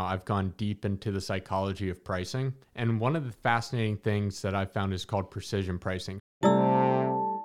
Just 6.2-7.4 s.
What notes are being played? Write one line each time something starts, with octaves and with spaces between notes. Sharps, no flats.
C3 G3 A3 E4 D5 A5 E6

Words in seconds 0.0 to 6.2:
I've gone deep into the psychology of pricing, and one of the fascinating things that I found is called precision pricing.